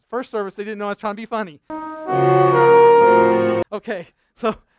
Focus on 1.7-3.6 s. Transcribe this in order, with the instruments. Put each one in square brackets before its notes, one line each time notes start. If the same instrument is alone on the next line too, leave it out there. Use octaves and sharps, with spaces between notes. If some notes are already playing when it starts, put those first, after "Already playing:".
Already playing: [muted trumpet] D#4
[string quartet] C#3 F3 A#3 C#4 [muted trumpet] F#4
[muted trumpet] A#4
[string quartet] A2 F3 C4 F#4